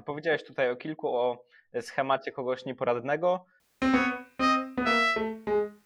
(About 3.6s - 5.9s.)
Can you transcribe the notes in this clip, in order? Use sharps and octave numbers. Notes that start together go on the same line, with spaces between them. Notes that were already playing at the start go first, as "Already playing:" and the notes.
C4
B3 C#5
C4 D#5
B3
A#3 E5
A3
G#3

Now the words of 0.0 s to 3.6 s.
Powiedziałeś tutaj o kilku, o schemacie kogoś nieporadnego